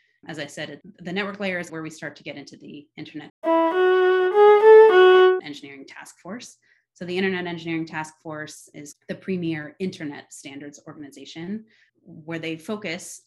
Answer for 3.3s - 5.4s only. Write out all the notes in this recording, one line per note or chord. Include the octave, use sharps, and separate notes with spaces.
E4
F#4
G#4
A4
F#4